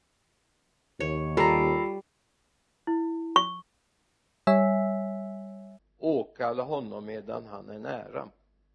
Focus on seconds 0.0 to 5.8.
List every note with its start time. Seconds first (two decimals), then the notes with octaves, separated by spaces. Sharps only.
1.00 D#2 C#5
1.37 G3 F4 A4 A#5 B5 C7
2.87 E4
3.36 C#6
4.47 G3 C#5 E5 G#5 E6 B6